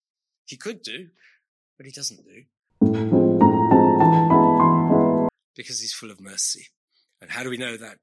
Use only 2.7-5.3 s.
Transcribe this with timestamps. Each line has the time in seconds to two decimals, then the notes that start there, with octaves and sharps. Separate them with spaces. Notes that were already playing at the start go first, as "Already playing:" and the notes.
2.81 A2
3.11 F3 G#3 C4
3.41 A2 A#5
3.71 F3 G#3 C4 A5
4.00 E3 A5
4.30 G#3 B3 E4 B5
4.60 E3 C6
4.89 G#3 B3 E4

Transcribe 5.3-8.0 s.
because he's full of mercy. And how do we know that?